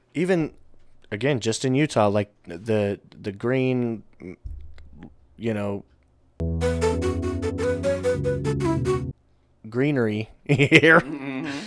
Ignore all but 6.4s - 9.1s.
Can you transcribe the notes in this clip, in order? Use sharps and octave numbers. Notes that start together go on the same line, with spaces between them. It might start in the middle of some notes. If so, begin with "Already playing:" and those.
Already playing: E2
B3 B4
A4
F#2
F#4
F#2 F#4
A4
F#2 A4
B4
F#3 C#5
B4
C#2
B4
C#2 A4
F#4
E4
B2
F#4